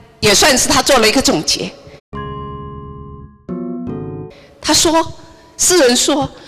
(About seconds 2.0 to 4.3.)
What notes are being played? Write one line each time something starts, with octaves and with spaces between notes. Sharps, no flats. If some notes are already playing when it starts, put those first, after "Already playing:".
D#1 C#2 G#4 C6 G#6
F3 F#3 B3
G#1 G#2 C#3 F#4 A4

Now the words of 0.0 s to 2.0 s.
也算是他做了一个总结。